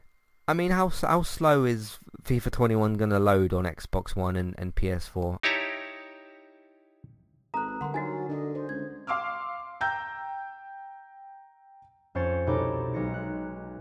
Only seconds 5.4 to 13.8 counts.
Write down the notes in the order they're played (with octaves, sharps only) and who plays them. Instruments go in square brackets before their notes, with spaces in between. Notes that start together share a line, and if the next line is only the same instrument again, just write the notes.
[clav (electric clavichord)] D#4 E4 G4 C#5 A5 A#5
[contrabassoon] G#1 [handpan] A4 B4 [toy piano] A#5 [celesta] D#6 F#6
[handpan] D3 G3 A#4 [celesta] F#5 C6
[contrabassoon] F#3 [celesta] D#4 A6 [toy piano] F#4 G#5
[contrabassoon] D3 [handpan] D4 D#5
[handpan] C5
[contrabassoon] C#2 [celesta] G#6
[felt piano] F5 C6 D6 E6 F6
G5 A#5 E6 G6
[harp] F2 C#4 C5 C6 A6 C#7
C2 B2 D#4 A4 C#5 D6
B1 G#3 A#6 C#7
F#6